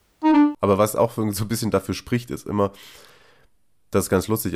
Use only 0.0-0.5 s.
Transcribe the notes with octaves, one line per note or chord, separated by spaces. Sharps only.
D#4
D4